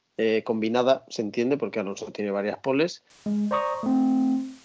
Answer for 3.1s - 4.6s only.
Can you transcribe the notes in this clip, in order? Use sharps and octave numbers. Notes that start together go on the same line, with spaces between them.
G#3
C5 D5 A#5 C#6 D#6
A3 C4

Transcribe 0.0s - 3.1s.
eh, combinada, se entiende, porque Alonso tiene varias poles.